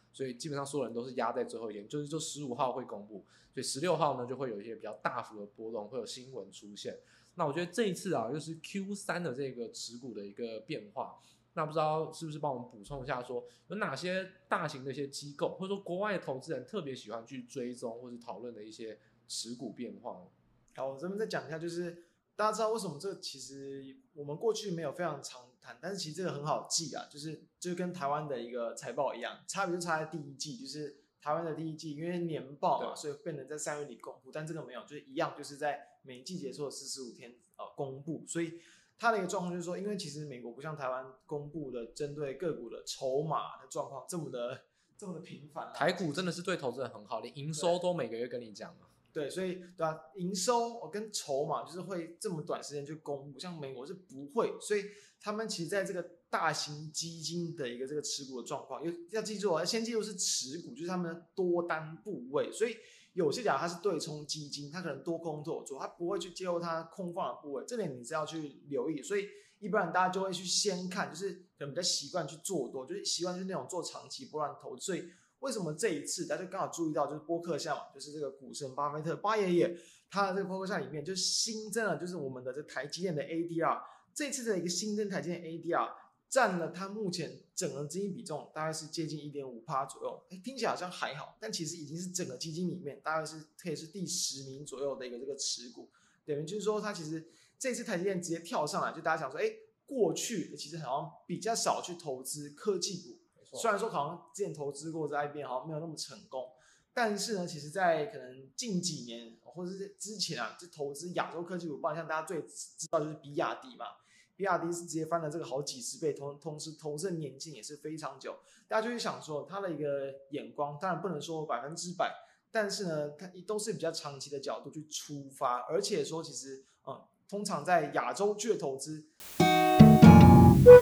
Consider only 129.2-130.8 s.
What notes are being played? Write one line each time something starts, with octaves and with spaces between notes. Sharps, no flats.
D#4 F#4
F1 D#3 A3
F2 A#2 D#3 A3 G#5
F#1 C2
B4